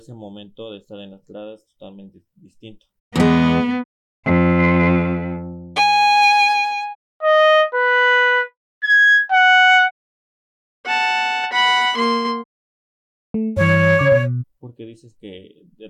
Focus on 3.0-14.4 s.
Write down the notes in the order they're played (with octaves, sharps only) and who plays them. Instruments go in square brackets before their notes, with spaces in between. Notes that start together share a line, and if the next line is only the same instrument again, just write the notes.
[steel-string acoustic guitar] E2 G#3 [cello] B3
[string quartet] F2
G#5
[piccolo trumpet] D#5
B4
G#6
F#5
[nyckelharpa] F#5 A5
F#5 B5
A#3 C6
[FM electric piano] A3
[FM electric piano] G2 E3 [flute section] C#5
[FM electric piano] C#3 D6
B2